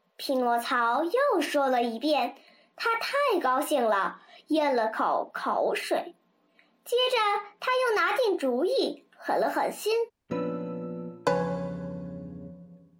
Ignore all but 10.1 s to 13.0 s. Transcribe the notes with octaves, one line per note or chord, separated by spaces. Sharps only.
A#2 F3 B3 C#4 D4 B4 E6
E2 G2 C#3 F3 B4 C#5 G#5 A5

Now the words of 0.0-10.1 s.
匹诺曹又说了一遍。他太高兴了，咽了口口水。接着，他又拿定主意，狠了狠心，